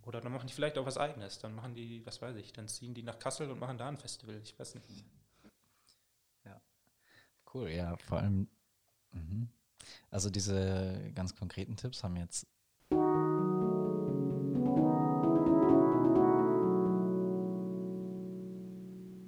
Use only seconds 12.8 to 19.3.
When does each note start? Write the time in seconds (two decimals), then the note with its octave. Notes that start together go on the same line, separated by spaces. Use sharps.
12.92 D#3 D#4 F#4
13.15 D#3
13.38 F#3
13.61 A3
13.85 G#3
14.08 C#3
14.30 C#3
14.54 C#3 B3
14.66 C#4
14.76 D#3 B3 D#4
15.00 D#3
15.23 G#3 E4
15.35 D#4
15.46 G#3 C#4 E4
15.62 F#4
15.69 B2 C#4 E4
15.92 B2 D#4
16.04 E4
16.15 A3 D#4 F#4
16.39 A3
16.63 F#3
16.86 F#3